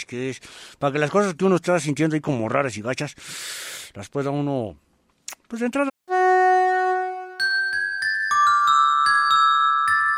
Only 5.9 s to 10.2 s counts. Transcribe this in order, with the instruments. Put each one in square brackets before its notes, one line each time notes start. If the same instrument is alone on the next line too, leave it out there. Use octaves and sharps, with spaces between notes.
[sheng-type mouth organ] F#4
[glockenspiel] G6
G#6
A6
D6
F6
E6
G#6
E6
A6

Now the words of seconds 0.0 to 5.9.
es que es, para que las cosas que uno está sintiendo ahí como raras y gachas, las pueda uno pues entrar